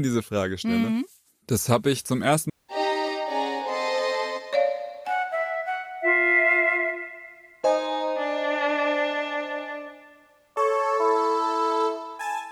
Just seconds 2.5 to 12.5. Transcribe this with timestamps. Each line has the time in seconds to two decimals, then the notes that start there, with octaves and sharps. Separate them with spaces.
2.72 D#4 G4 D#5 A#5
3.25 C#4 G#4 D5 F#5 G#5 A#5
3.63 C4 A4 C5 D#5 C6
4.53 C#5 D5 F5
5.06 F#5 G#5
5.32 E5
5.66 F#5
6.03 F4 E5
7.64 D#4 C5 D#5 G#5
8.18 D4
10.57 A4 C#5
11.00 E4
12.19 G#5 A5